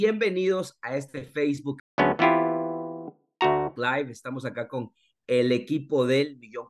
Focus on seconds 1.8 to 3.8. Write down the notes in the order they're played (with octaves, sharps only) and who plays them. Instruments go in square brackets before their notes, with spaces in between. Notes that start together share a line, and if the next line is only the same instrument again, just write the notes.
[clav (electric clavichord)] D2 F#3 G#3 B3 C#4 D4
E3 B3 C4 E4 F4 G4
D2 A3 F#4 A#5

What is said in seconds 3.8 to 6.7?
Live. Estamos acá con el equipo del millón.